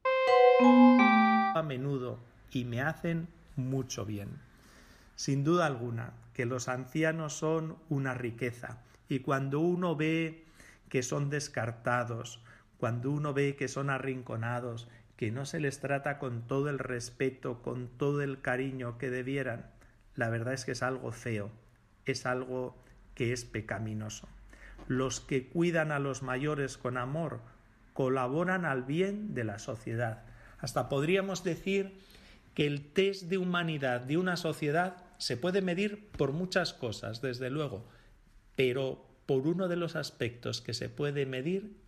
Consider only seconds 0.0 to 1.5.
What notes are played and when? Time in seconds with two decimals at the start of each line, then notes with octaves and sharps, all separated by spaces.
0.05 C5
0.27 B4 F#5 C6
0.60 B3 G#5
0.99 A3 G4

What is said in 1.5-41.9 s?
a menudo, y me hacen mucho bien. Sin duda alguna, que los ancianos son una riqueza, y cuando uno ve que son descartados, cuando uno ve que son arrinconados, que no se les trata con todo el respeto, con todo el cariño que debieran, la verdad es que es algo feo, es algo que es pecaminoso. Los que cuidan a los mayores con amor, colaboran al bien de la sociedad. Hasta podríamos decir que el test de humanidad de una sociedad se puede medir por muchas cosas, desde luego, pero por uno de los aspectos que se puede medir